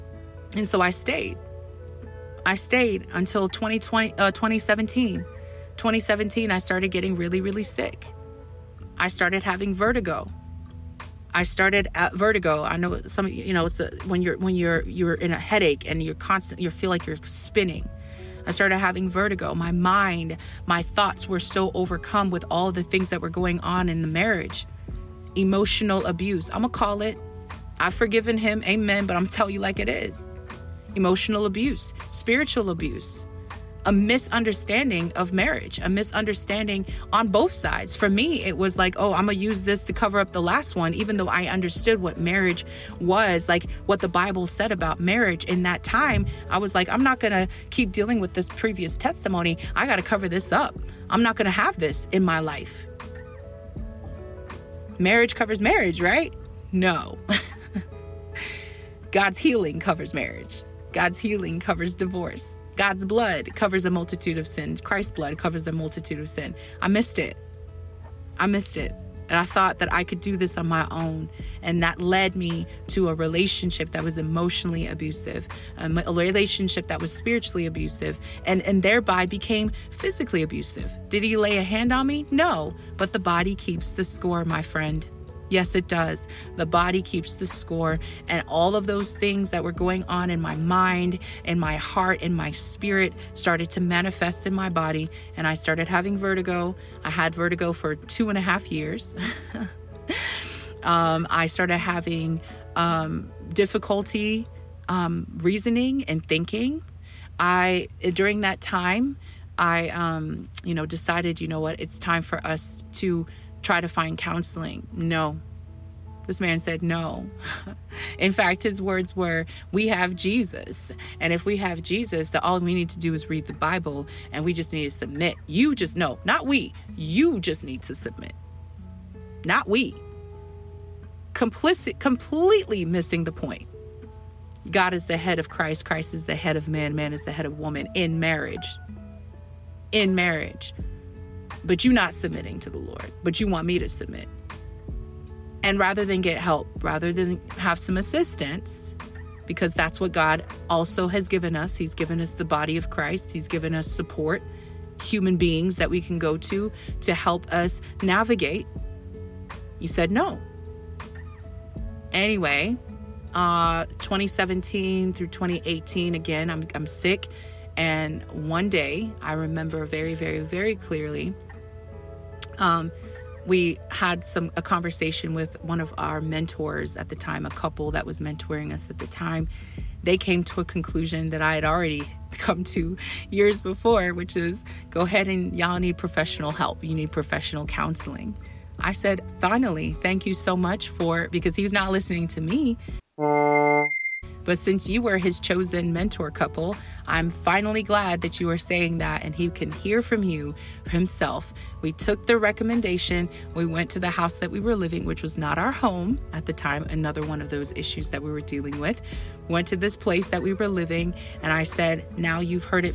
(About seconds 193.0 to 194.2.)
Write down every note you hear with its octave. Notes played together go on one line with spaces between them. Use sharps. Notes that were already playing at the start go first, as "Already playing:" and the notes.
D3 C7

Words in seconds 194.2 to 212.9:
But since you were his chosen mentor couple, I'm finally glad that you are saying that and he can hear from you himself. We took the recommendation. We went to the house that we were living, which was not our home at the time, another one of those issues that we were dealing with. Went to this place that we were living, and I said, Now you've heard it